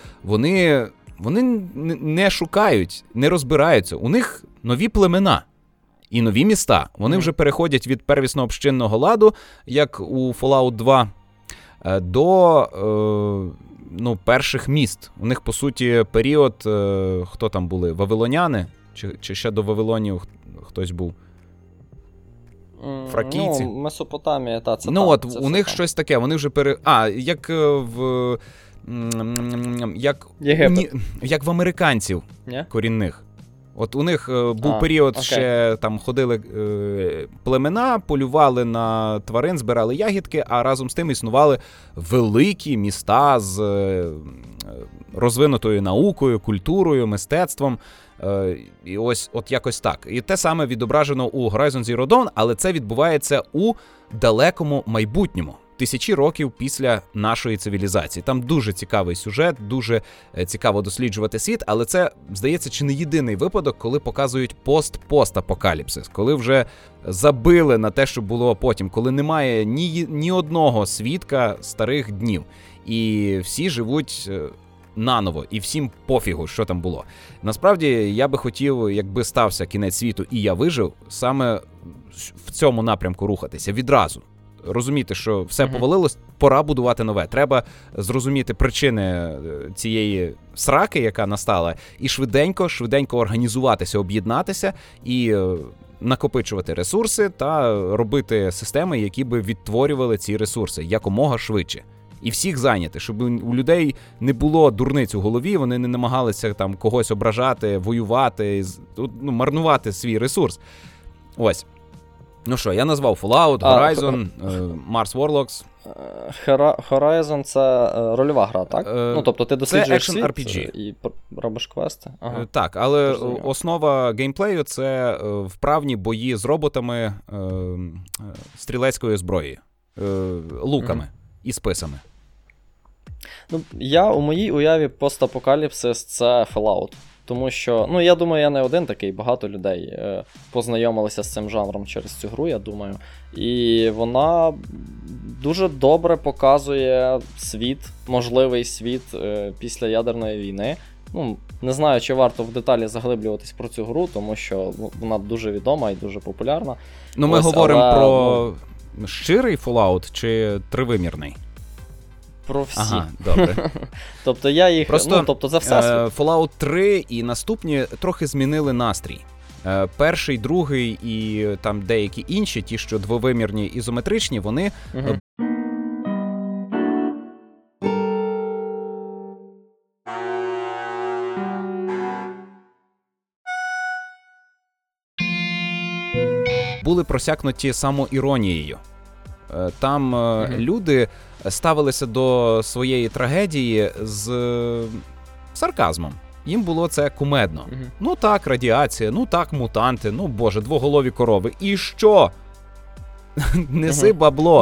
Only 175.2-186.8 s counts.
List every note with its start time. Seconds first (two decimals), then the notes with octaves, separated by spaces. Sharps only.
175.39 A#3 B3 D#4
176.05 G3 B3 D#5
176.72 A3 A#3 D4 E4 F#4 A4
177.82 G3 A4 A#4
180.07 A#2 F#4
181.37 G3
181.87 F#2 B2
183.47 F#5
185.20 E3 F3 A3 F4
186.14 A#2 E3 B3 B4
186.47 C2 A2 C3 F#5 G#5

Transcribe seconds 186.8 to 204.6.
були просякнуті самоіронією. Е, Там е, Мгм. люди ставилися до своєї трагедії з е, сарказмом. Їм було це кумедно. Мгм. Ну так, радіація, ну так, мутанти, ну боже, двоголові корови. І що? Неси бабло.